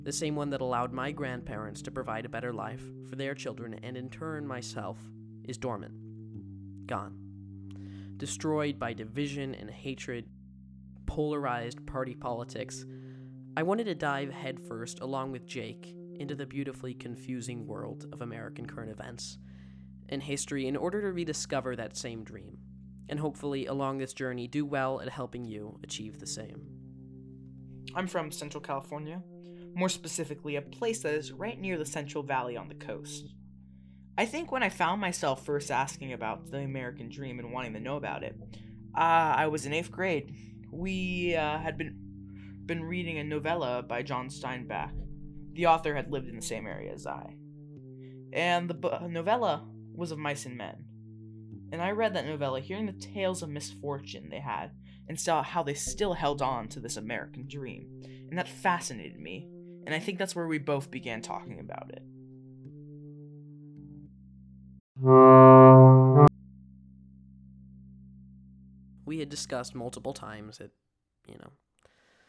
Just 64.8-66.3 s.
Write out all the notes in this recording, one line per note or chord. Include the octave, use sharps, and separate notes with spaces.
C3
D3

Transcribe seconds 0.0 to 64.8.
the same one that allowed my grandparents to provide a better life for their children and in turn myself, is dormant, gone, destroyed by division and hatred, polarized party politics. I wanted to dive headfirst, along with Jake, into the beautifully confusing world of American current events and history in order to rediscover that same dream, and hopefully, along this journey, do well at helping you achieve the same. I'm from Central California, more specifically, a place that is right near the Central Valley on the coast. I think when I found myself first asking about the American dream and wanting to know about it, uh, I was in eighth grade. We uh, had been been reading a novella by John Steinbeck. The author had lived in the same area as I, and the bu- novella was of mice and men. And I read that novella, hearing the tales of misfortune they had, and saw how they still held on to this American dream and that fascinated me, and I think that's where we both began talking about it.